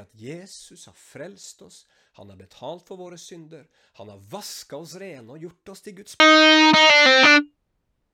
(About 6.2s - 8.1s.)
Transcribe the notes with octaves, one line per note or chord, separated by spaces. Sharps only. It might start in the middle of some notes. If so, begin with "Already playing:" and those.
Already playing: D#4
D#4
D4
C4
D4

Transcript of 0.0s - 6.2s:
at Jesus har frelst oss, han har betalt for våre synder, han har vaska oss rene og gjort oss til Guds